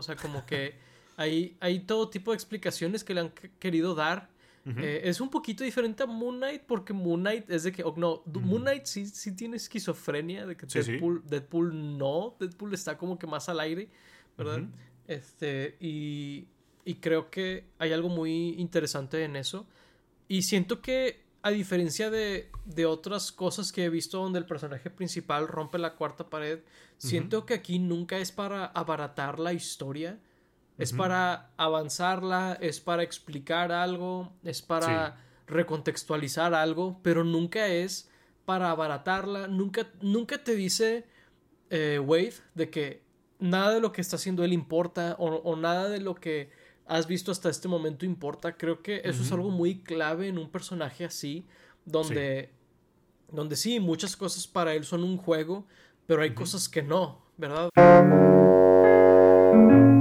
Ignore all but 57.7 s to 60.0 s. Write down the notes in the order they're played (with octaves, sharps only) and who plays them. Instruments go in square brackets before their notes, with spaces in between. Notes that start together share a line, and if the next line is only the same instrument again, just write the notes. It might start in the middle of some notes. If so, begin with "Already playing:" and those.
[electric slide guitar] D3 F#3 [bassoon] F3
[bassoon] F#2
[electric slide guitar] G#4
A3
A#2 C#4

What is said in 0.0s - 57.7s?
O sea, como que hay, hay todo tipo de explicaciones que le han querido dar eh, es un poquito diferente a Moon Knight porque Moon Knight es de que, oh, no, Moon Knight sí, sí tiene esquizofrenia, de que Deadpool, no, Deadpool está como que más al aire, ¿verdad? Este, y, y creo que hay algo muy interesante en eso. Y siento que, a diferencia de, de otras cosas que he visto donde el personaje principal rompe la cuarta pared, siento que aquí nunca es para abaratar la historia es para avanzarla, es para explicar algo, es para recontextualizar algo, pero nunca es para abaratarla, nunca, nunca te dice eh, Wade de que nada de lo que está haciendo él importa o, nada de lo que has visto hasta este momento importa. Creo que eso es algo muy clave en un personaje así, donde sí. donde sí, muchas cosas para él son un juego, pero hay cosas que no, ¿verdad?